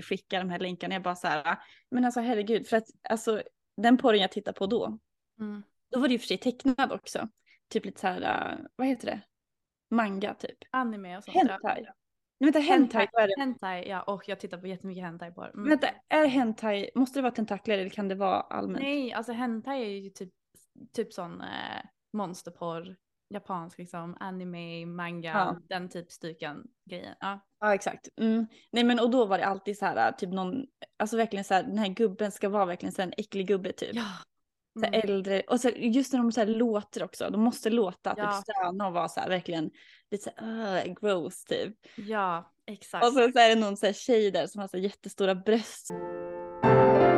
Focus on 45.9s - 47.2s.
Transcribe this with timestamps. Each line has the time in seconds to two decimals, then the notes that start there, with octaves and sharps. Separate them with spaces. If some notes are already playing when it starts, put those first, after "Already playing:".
Already playing: F3 A4
46.63 C2 C3 A3 C4 A4 A5
46.95 D5
47.00 F4 F5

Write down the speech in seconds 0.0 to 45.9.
skicka de här länkarna, jag bara så här, men alltså herregud, för att alltså den porren jag tittade på då, Mm. då var det ju för sig tecknad också. Typ lite så här, vad heter det? Manga typ. Anime och sånt. Hentai. Nej vänta, hentai, är det? Hentai, ja och jag tittar på jättemycket hentai på. Mm. Vänta, är hentai, måste det vara tentakler eller kan det vara allmänt? Nej, alltså hentai är ju typ, typ sån eh, monsterporr, japansk liksom, anime, manga, Ja. den typ stycken grejen. Ja. Ja exakt. Mm. Nej men och då var det alltid så här typ någon, alltså verkligen så här den här gubben ska vara verkligen så här en äcklig gubbe typ. Ja. Så Mm. äldre och så just när de så här låter också, de måste låta Ja. typ stöna och vara så här verkligen lite så här, uh, gross typ. ja, exakt. Och så, så är det någon så här tjej där som har så jättestora bröst